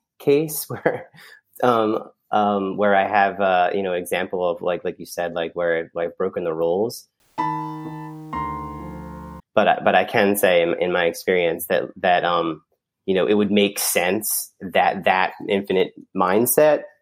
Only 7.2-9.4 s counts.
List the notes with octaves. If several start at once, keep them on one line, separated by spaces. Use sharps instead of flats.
D#3 A5 B5
D#3
D2 A#5 C6
F3